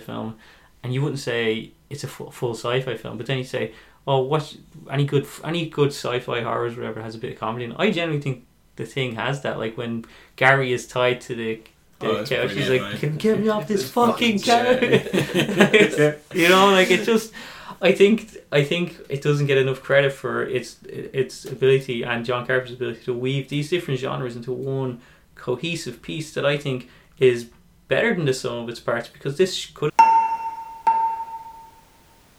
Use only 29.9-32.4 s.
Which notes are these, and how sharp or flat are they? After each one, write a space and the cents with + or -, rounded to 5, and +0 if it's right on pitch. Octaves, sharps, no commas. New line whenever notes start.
A5 +45
A5 +45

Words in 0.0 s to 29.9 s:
film, and you wouldn't say it's a full, full sci-fi film. But then you say oh what any good any good sci-fi horrors or whatever has a bit of comedy. And I generally think the thing has that. Like when Gary is tied to the, the Oh, couch, he's like, right? "Can get me off this This fucking fucking couch." you know, like it just. I think I think it doesn't get enough credit for its its ability and John Carpenter's ability to weave these different genres into one cohesive piece that I think is better than the sum of its parts because this could